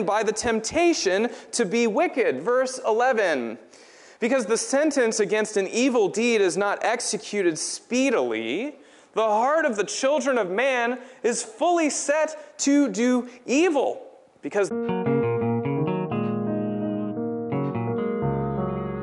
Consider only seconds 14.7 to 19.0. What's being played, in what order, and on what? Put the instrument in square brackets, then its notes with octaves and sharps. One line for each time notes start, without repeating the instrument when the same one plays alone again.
[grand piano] A#3
[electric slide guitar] F#3
[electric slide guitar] C#3 [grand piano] A#3
[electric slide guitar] A#2
[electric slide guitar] A#2 [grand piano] A#3
[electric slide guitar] C#3
[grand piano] D#3
[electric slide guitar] F#3
[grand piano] A#2 [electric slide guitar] G#3
[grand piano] D#4
D#4
A#3
[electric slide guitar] C#3 [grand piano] F#3
[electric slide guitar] A#2
[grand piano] A#3
[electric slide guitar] G#3
[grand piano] C#2
F#3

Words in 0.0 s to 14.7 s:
by the temptation to be wicked. Verse 11. Because the sentence against an evil deed is not executed speedily, the heart of the children of man is fully set to do evil because